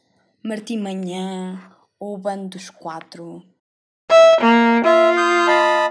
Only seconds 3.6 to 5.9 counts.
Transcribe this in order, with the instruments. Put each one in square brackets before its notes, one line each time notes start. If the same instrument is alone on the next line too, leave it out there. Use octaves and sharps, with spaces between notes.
[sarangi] E5
A#3
[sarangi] F4 [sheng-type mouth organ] E5
[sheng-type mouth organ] D#6 G6
D#5 A5 B5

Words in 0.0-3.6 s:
Martim Manhã ou o Bando dos Quatro